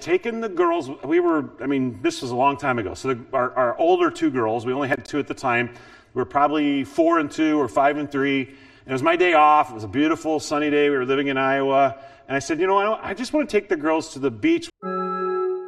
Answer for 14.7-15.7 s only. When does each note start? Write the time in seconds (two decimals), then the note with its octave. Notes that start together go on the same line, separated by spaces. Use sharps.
14.83 F#3 G#4 G#5 E6
15.19 F#4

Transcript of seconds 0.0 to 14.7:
taken the girls, we were, I mean, this was a long time ago. So the, our, our older two girls, we only had two at the time, we were probably four and two or five and three. And it was my day off. It was a beautiful sunny day. We were living in Iowa. And I said, you know what? I just want to take the girls to the beach.